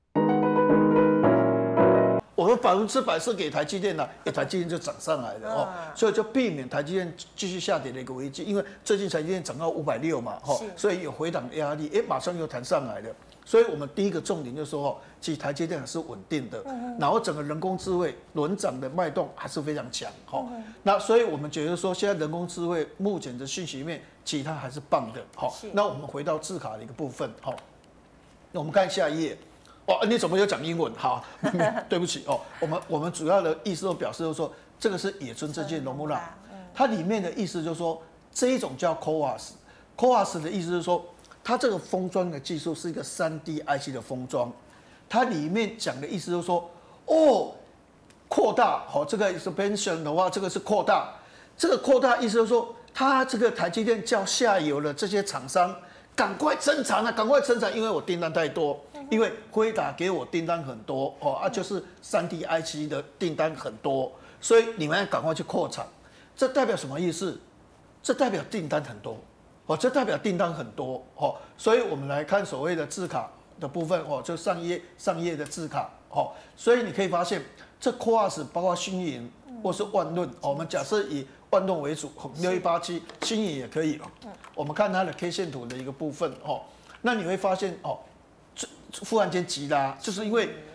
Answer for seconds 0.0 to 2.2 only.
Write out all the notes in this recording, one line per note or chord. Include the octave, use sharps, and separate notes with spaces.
D#3 G#3 B3 A#5
F#5
B4
B4
D#3 G#3 B3 B4
A#4
B4
A#2 F#3 C#4 E4 A#4
A#2 F#3 C#4 E4 B4
D#5